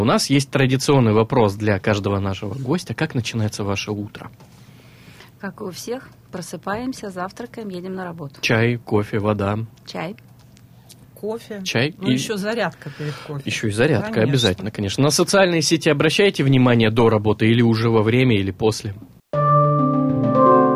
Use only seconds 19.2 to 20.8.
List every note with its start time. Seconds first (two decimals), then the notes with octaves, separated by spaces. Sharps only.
19.33 D3 D5
19.48 D3
19.64 D3
19.79 C4
19.93 C4
20.09 B2
20.23 A3 D5
20.35 C4 C5
20.46 F#4
20.54 C4